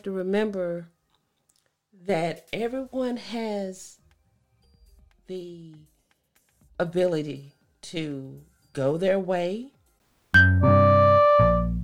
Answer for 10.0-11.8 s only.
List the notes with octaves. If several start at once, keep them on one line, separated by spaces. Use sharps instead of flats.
F#2 G6
G2 C3 D5
A#1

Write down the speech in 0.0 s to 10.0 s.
to remember that everyone has the ability to go their way,